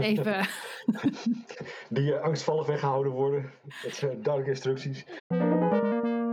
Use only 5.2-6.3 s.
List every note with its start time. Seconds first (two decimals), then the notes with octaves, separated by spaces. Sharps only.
5.30 F3 B3
5.40 A#3 D4
5.51 B3 D#4
5.61 G#4 B4
5.71 G#3 A#4 D5
5.83 G#3
5.92 A#3
6.03 A#3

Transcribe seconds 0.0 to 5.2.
even... Die uh, angstvallig weggehouden worden. Dat zijn duidelijke instructies.